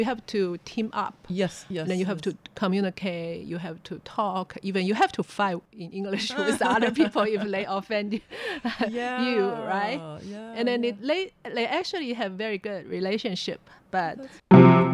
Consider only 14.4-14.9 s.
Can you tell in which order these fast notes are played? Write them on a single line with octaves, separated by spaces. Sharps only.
F#3 C3 F3